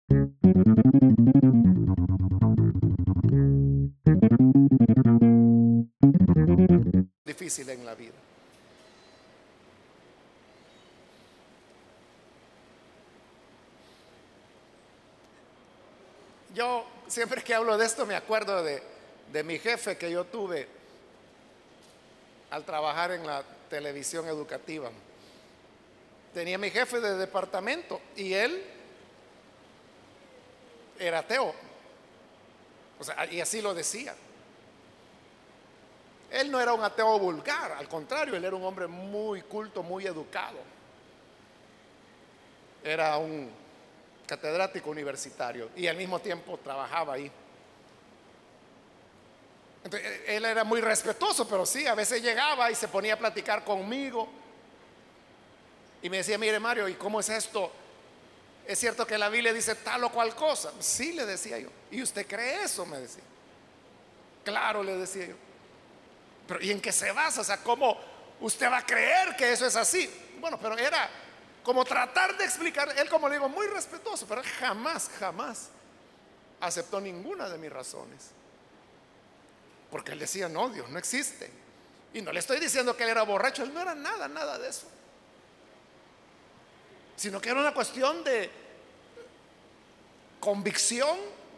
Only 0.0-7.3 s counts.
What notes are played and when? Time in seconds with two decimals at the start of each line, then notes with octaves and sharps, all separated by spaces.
0.10 C#2 C#3
0.44 F#2 F#3
0.54 F#2 F#3
0.66 A2 A3
0.76 A2 A3
0.85 C3 C4
0.93 C#3 C#4
1.01 C3 C4
1.09 A2 A3
1.18 A#2 A#3
1.26 C3 C4
1.34 C#3 C#4
1.42 C3 C4
1.53 A#2 A#3
1.64 F#2 F#3
1.75 A1 A2
1.87 F#2
1.97 F2
2.09 F#2
2.19 F#2
2.31 F#2
2.41 A1 A2
2.58 A1 A2
2.75 F#2
2.82 A1 A2
2.90 F#2
2.98 F2
3.07 F#2
3.16 F2
3.23 A1 A2
3.32 C#2 C#3
4.06 D#2 D#3
4.14 F#2 F#3
4.22 A2 A3
4.31 A#2 A#3
4.39 C3 C4
4.55 C#3 C#4
4.71 C3 C4
4.80 A#2 A#3
4.88 A2 A3
4.96 C3 C4
5.05 A#2 A#3
5.21 A#2 A#3
6.03 C#3 C#4
6.14 F3
6.20 F#2 F#3
6.28 F2 F3
6.36 D#2 D#3
6.47 F2 F3
6.58 F#2 F#3
6.69 F2 F3
6.78 A#1 A#2
6.86 F2
6.94 F#2